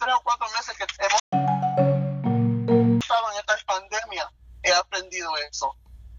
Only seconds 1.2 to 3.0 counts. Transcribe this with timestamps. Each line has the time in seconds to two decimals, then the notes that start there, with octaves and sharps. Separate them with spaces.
1.32 C#3 F#3 C#4 F#5
1.48 G#5
1.62 F#5
1.77 C#3 F#3 C#4 C#5
2.24 A#2 F#3 A#3
2.68 A#2 F#3 A#3 A#4